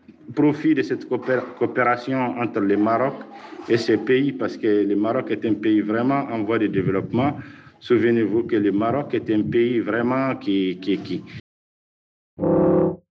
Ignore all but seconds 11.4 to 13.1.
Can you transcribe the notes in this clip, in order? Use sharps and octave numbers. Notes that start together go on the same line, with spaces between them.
D2 G2 E3 F#3 A3 C5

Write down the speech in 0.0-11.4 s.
profit de cette coopération entre le Maroc et ces pays, parce que le Maroc est un pays vraiment en voie de développement. Souvenez-vous que le Maroc est un pays vraiment qui, qui,